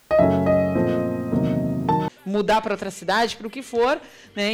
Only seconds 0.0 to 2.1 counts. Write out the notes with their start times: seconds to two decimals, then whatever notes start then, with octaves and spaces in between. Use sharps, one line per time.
0.11 D#5
0.19 F#2 C#3 F#3 A3 C#4 E5
0.46 D#5
0.75 A#2 F3 A3 C4
1.32 E2 C3 D#3 F#3 A#3
1.88 D#3 F#3 A5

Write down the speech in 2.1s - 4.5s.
mudar para outra cidade, para o que for. Né?